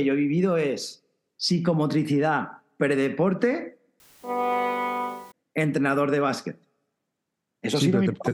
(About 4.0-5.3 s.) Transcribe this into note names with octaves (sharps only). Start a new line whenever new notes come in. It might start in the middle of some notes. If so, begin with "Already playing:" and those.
D2 G3 B3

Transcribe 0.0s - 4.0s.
yo he vivido es psicomotricidad, predeporte,